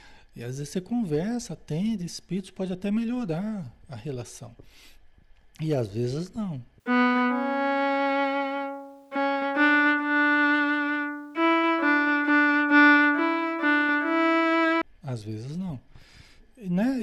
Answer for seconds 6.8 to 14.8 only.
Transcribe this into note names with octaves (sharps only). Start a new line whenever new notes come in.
B3
C#4
C#4
D4
D4
E4
D4
D4
D4
E4
D4
E4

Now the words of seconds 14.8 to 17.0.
às vezes não. né?